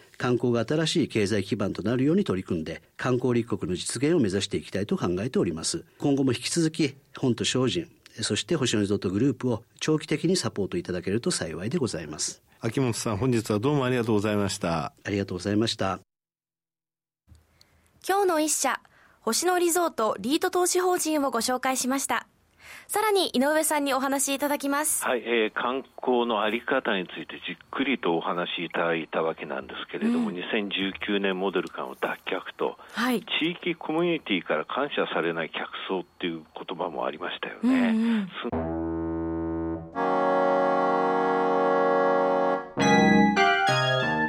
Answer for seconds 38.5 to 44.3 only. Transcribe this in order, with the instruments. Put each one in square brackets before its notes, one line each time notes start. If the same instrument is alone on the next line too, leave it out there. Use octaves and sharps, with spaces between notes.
[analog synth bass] E2
[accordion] D#3 F#3 A#3 C#4
[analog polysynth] C#2 F#2 D#3 G#5 B6
G4 F5 G5 F#6
C3 D#5 F6 G#6
D#2 A5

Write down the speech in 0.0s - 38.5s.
観光が新しい経済基盤となるように取り組んで観光立国の実現を目指していきたいと考えております。今後も引き続き本と精進、そして星野リゾートグループを長期的にサポートいただけると幸いでございます。秋元さん本日はどうもありがとうございました。ありがとうございました。今日の一社、星野リゾートリート投資法人をご紹介しました。さらに井上さんにお話しいただきます。はい、えー、観光のあり方についてじっくりとお話しいただいたわけなんですけれども、うん、2019年モデル感を脱却と、はい、地域コミュニティから感謝されない客層っていう言葉もありましたよね。うんうん、